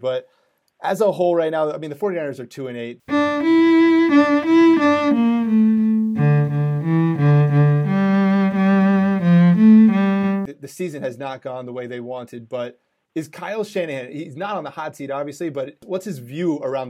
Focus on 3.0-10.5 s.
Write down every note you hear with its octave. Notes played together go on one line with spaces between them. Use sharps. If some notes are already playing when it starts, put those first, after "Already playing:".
D4
E4
D4
E4
D4
A#3
A3
D3
D3
E3
D3
D3
G3
G3
F3
A3
G3